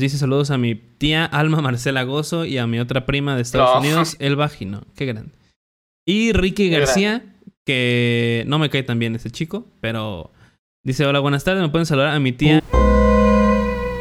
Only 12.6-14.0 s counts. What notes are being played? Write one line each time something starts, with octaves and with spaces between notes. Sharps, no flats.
B1 G#3 B4 C5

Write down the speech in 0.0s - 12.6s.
dice saludos a mi tía Alma Marcela Gozo y a mi otra prima de Estados No. Unidos, Elba Gino. Qué grande. Y Ricky Qué García, que no me cae tan bien ese chico, pero dice: Hola, buenas tardes. Me pueden saludar a mi tía.